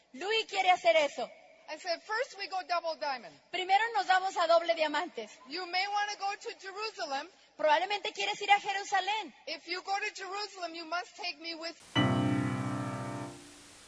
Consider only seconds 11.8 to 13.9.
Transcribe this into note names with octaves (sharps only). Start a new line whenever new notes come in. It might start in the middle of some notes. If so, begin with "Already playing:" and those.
A#1 G2 C3 B6 F#7